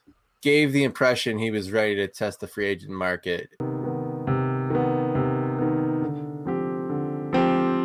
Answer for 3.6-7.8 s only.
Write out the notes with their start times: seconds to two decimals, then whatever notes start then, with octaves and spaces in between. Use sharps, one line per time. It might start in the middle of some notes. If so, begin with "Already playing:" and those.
Already playing: C3 D#3 B3
3.84 D#3 B3
4.27 C3
4.70 D#3 B3
5.15 C3
5.59 D#3 B3
6.02 D3
6.45 F3 C4 G4
6.89 D3
7.33 F3 C4 G4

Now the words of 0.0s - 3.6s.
gave the impression he was ready to test the free agent market.